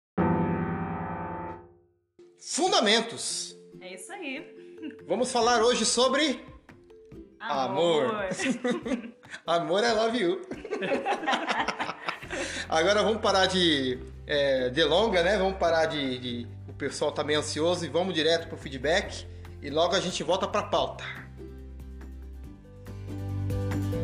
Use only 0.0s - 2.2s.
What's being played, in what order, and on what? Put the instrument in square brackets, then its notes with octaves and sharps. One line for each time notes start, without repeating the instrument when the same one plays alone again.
[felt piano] A#1 E2 G2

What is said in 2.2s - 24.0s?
Fundamentos. É isso aí. Vamos falar hoje sobre Amor. Amor, I love you. Agora vamos parar de é, delonga, né? Vamos parar de, de, O pessoal tá meio ansioso e vamos direto pro feedback. E logo a gente volta pra pauta.